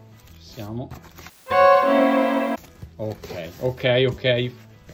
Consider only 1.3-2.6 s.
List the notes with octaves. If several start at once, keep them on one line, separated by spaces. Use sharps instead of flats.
C5 C#5 F#5
A#3 C4 C#4 E4 C5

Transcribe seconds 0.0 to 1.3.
Ci siamo.